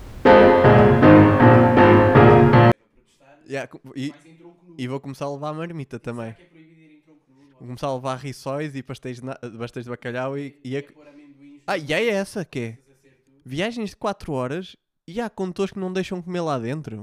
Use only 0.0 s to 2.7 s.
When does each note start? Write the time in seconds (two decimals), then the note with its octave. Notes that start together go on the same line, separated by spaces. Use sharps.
0.25 F2 F3 G#3 C4
0.64 C2 A#2 G#3
1.02 G#1 G#2 D#3 C4
1.40 A#1 A#2 F3 C4
1.77 G#1 G#2 F3 C4
2.15 C2 A#2 A#3 F4 G#4
2.53 A#2 F3